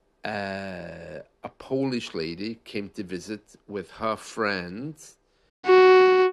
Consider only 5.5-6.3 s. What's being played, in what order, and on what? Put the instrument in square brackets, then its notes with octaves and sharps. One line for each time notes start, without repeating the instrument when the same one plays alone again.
[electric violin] F#4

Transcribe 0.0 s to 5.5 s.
uh, a Polish lady came to visit with her friend